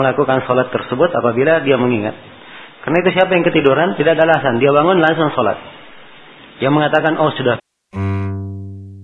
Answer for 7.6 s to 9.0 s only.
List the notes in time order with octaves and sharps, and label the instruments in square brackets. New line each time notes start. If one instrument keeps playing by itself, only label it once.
[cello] G2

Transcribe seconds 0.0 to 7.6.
melakukan sholat tersebut apabila dia mengingat. Karena itu siapa yang ketiduran tidak ada alasan. Dia bangun langsung sholat. Dia mengatakan oh sudah